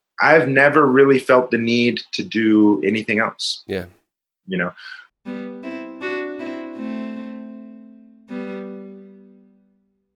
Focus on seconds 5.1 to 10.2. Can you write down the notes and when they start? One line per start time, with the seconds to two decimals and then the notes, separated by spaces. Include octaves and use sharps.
5.26 G3 B3
5.63 C4 E4
6.01 D4 F#4
6.40 C4 E4
6.77 A3 C4
8.29 G3 B3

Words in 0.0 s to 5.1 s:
I've never really felt the need to do anything else. Yeah. You know,